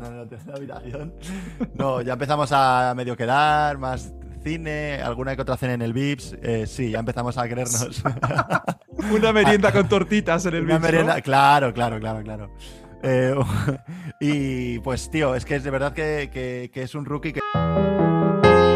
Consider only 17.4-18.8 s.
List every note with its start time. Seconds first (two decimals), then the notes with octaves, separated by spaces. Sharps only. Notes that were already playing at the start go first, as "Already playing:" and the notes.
Already playing: G#4
17.55 E2
17.76 G3
17.99 E3
18.22 G3
18.43 F2 G#4 C5